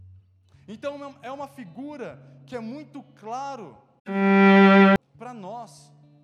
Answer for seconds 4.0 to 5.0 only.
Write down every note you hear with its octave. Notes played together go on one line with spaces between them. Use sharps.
G3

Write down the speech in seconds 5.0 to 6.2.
para nós.